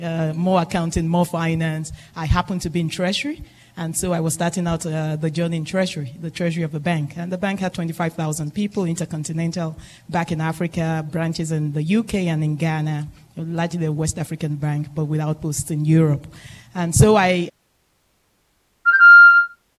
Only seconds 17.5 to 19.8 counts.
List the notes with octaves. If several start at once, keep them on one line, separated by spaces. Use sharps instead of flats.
F6
G6
F6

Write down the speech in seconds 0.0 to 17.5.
uh, more accounting, more finance. I happened to be in treasury. And so I was starting out uh, the journey in Treasury, the Treasury of the bank. And the bank had 25,000 people, intercontinental, back in Africa, branches in the UK and in Ghana, largely a West African bank, but with outposts in Europe. And so I,